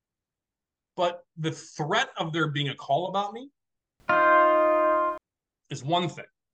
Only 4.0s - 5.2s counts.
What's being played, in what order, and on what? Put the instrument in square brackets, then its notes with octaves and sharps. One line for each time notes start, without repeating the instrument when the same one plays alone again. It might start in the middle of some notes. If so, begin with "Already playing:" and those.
[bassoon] D#4 [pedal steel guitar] F4 C5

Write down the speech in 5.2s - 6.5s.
is one thing.